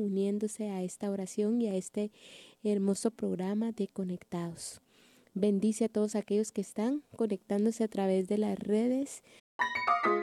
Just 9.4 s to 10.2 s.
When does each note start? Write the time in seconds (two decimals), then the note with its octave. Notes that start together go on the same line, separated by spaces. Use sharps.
9.59 B5 A#6
9.75 C#7
9.87 F5 D6 D#6
10.03 G#3 F4 D#6 B6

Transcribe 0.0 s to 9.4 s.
uniéndose a esta oración y a este hermoso programa de Conectados. Bendice a todos aquellos que están conectándose a través de las redes